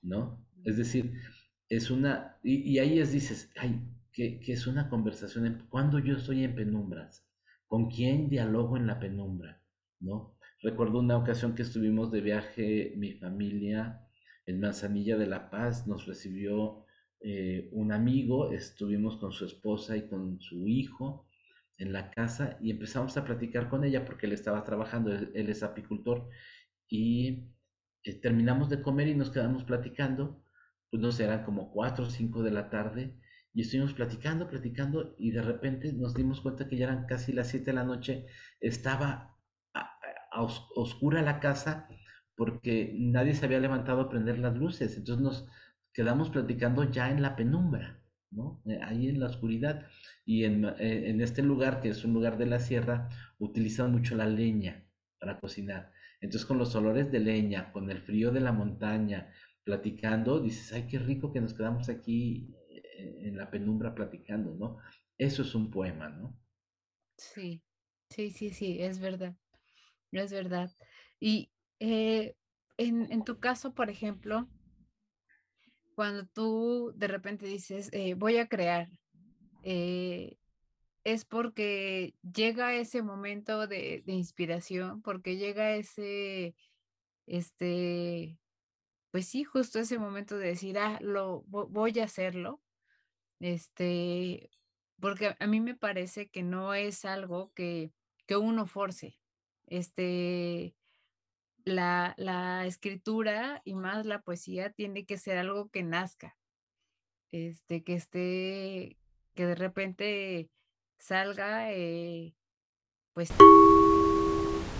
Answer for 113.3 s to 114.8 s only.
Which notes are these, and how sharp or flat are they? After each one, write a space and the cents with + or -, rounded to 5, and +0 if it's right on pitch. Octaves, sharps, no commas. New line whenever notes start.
E4 +0 G4 +35 C#6 +0